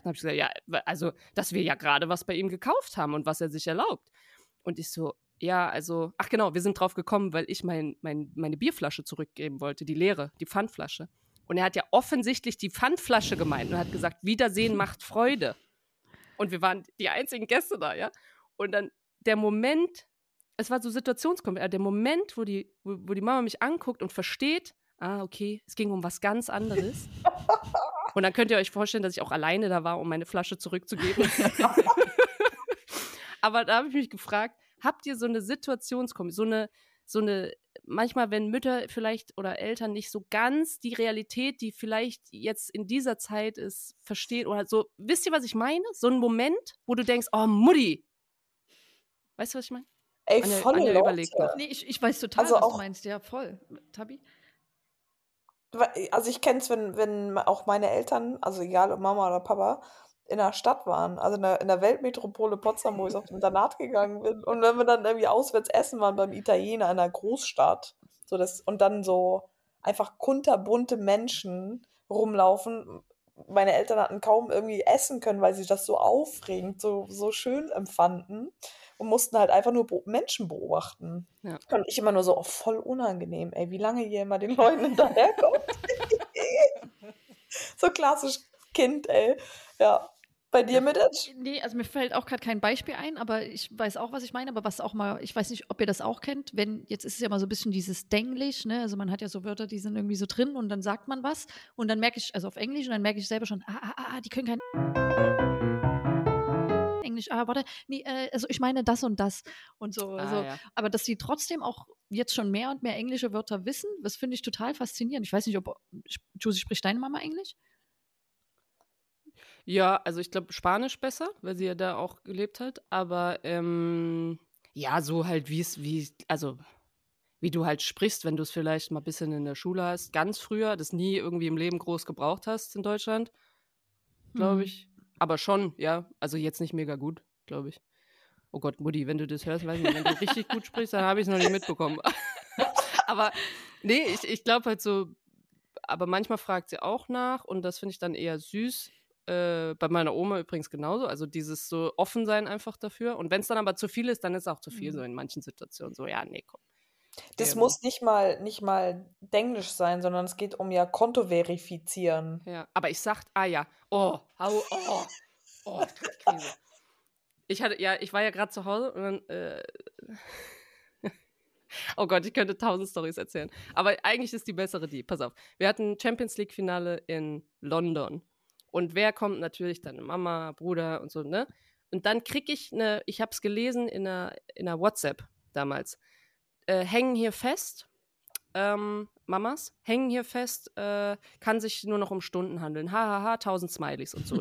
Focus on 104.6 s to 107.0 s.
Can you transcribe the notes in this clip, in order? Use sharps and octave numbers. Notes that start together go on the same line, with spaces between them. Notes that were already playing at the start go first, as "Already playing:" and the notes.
Already playing: B4
C#3 E3
C2 C5
C5
A#2 C#5
C5
C2 B4
A#2
C#2
C#3 E3
C#2 A4
C#3 E3
F#2 G#4